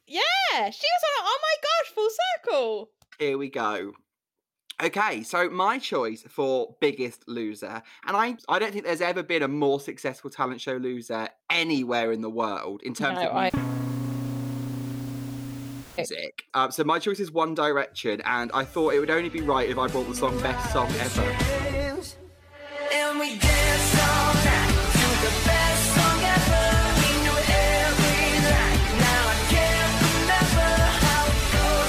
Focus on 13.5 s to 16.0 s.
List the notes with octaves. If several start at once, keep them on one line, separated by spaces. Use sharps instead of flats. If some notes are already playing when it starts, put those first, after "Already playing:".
B2 C#4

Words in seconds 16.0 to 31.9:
music. Um, so my choice is One Direction, and I thought it would only be right if I brought the song Best Song Ever.